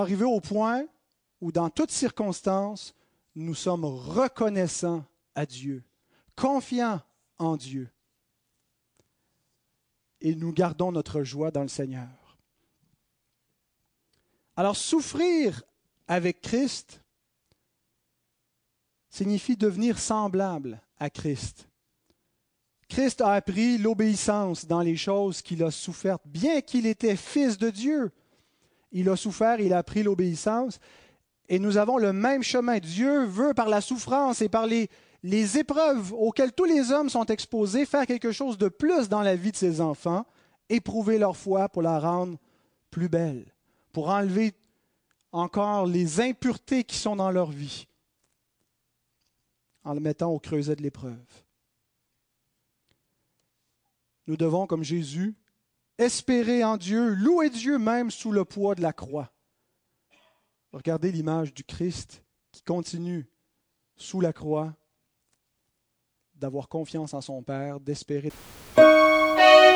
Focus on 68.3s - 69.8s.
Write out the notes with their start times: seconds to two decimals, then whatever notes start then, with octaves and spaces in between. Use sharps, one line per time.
68.78 D#4 F#5 C#6
69.39 F#4 D#5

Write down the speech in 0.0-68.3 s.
arriver au point où, dans toutes circonstances, nous sommes reconnaissants à Dieu, confiants en Dieu et nous gardons notre joie dans le Seigneur. Alors souffrir avec Christ signifie devenir semblable à Christ. Christ a appris l'obéissance dans les choses qu'il a souffertes, bien qu'il était fils de Dieu. Il a souffert, il a appris l'obéissance, et nous avons le même chemin. Dieu veut, par la souffrance et par les, épreuves auxquelles tous les hommes sont exposés, faire quelque chose de plus dans la vie de ses enfants, éprouver leur foi pour la rendre plus belle, pour enlever encore les impuretés qui sont dans leur vie, en le mettant au creuset de l'épreuve. Nous devons, comme Jésus, espérer en Dieu, louer Dieu même sous le poids de la croix. Regardez l'image du Christ qui continue sous la croix d'avoir confiance en son Père, d'espérer